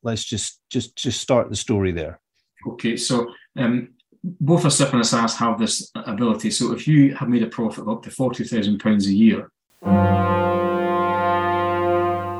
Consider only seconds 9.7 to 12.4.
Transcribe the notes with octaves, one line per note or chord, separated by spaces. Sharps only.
G2 F3 F#3